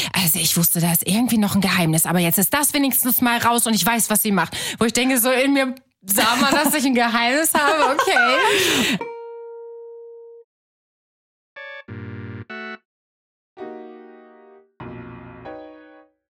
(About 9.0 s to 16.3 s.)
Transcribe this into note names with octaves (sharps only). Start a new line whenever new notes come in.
A#4
C#5 D5 A5
G2 A#2
A3 F#4 E5 F#5 E6
A#3 D#4 F#4 G4
B1 F2 A#2
D#4 B4 C#5 G5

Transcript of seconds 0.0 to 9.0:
also ich wusste, da ist irgendwie noch ein Geheimnis, aber jetzt ist das wenigstens mal raus und ich weiß, was sie macht. Wo ich denke, so in mir sah man, dass ich ein Geheimnis habe, okay.